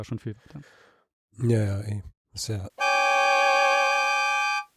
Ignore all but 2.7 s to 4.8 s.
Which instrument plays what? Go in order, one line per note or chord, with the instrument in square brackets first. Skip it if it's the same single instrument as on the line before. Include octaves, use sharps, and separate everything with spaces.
[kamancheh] C#5 G5 [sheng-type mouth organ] G#5 D6 G6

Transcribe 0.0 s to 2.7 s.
schon viel weiter. Ja, ja, eh. Das ist ja